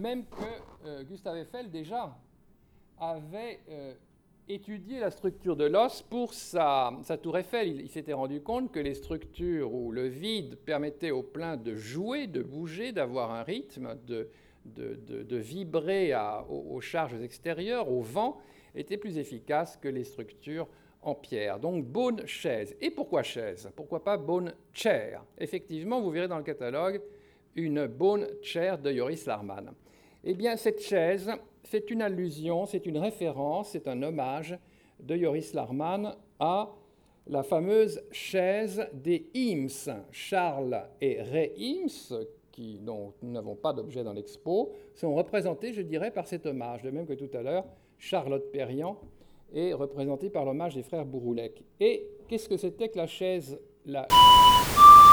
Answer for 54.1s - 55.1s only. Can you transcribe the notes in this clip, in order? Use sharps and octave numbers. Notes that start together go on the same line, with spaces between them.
B5
D6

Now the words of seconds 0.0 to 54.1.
même que euh, Gustave Eiffel déjà avait euh, étudier la structure de l'os pour sa, tour Eiffel. Il, s'était rendu compte que les structures où le vide permettait au plein de jouer, de bouger, d'avoir un rythme, de, de, vibrer aux, charges extérieures, au vent, étaient plus efficaces que les structures en pierre. Donc bone chaise. Et pourquoi chaise? Pourquoi pas bone chair? Effectivement, vous verrez dans le catalogue une bone chair de Joris Larman. Eh bien, cette chaise, c'est une allusion, c'est une référence, c'est un hommage de Joris Larman à la fameuse chaise des Ims. Charles et Ray Ims, qui, dont nous n'avons pas d'objet dans l'expo, sont représentés, je dirais, par cet hommage. De même que tout à l'heure, Charlotte Perriand est représentée par l'hommage des frères Bouroulec. Et qu'est-ce que c'était que la chaise, la,